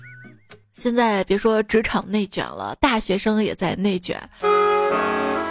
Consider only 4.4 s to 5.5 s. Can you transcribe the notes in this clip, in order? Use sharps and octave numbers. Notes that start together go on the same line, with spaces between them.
F#3 C#4 G#4
F#2 D#3 A3 C#4 G#4
E4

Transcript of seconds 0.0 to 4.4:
现在别说职场内卷了，大学生也在内卷。